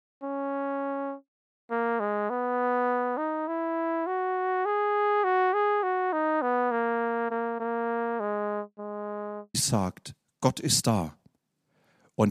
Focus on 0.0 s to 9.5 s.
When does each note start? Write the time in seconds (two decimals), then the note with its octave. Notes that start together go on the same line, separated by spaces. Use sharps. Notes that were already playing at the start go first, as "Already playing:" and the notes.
0.23 C#4
1.71 A#3
2.00 G#3
2.30 B3
3.18 D#4
3.47 E4
4.07 F#4
4.66 G#4
5.24 F#4
5.54 G#4
5.83 F#4
6.12 D#4
6.42 B3
6.71 A#3
7.31 A#3
7.60 A#3
8.20 G#3
8.79 G#3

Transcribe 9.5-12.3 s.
sagt, Gott ist da und